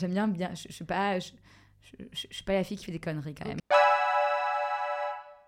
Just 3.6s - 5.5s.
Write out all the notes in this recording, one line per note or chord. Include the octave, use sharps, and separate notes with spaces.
D5 F#5 G#5 B5 E6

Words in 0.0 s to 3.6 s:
J'aime bien bien. Je, je suis pas, je, suis pas la fille qui fait des conneries quand même.